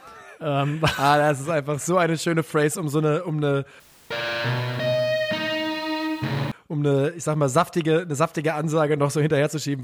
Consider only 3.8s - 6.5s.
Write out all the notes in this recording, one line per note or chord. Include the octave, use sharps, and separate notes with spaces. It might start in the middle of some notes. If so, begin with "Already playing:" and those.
A#4 D5
B2
D#5
D#4
C#3 A3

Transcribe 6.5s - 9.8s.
um eine, ich sag mal, saftige, eine saftige Ansage noch so hinterherzuschieben.